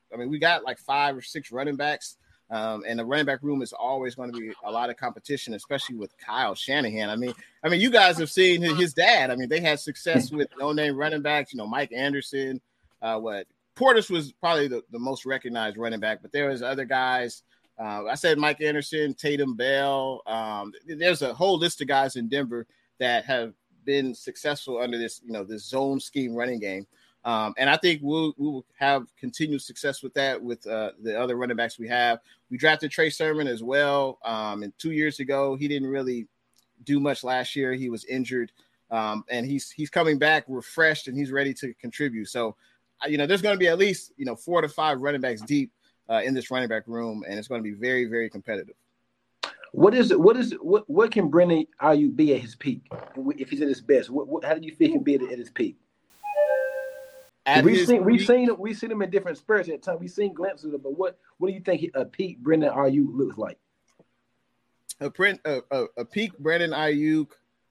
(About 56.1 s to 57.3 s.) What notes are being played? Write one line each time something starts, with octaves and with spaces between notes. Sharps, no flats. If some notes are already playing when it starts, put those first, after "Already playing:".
G#5
D5
C5